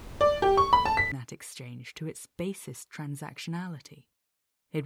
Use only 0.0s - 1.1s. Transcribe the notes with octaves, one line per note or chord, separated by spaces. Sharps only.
D5
G4
C#6
B5
A5
B6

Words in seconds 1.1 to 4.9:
that exchange to its basest transactionality. It